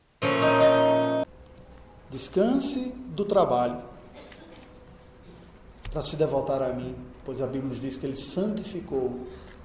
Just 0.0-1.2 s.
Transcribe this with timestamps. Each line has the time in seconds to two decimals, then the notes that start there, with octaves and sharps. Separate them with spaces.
0.22 A#2 F3 A3 C#4
0.42 D#4
0.60 D#4